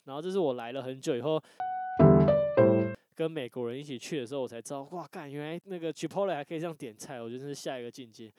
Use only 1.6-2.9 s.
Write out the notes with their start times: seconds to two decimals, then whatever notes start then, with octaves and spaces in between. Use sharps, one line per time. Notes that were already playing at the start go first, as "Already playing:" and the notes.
Already playing: F#5
1.99 E2 D3 G3 E5
2.28 D5
2.57 A2 G3 C5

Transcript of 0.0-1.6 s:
然后这是我来了很久以后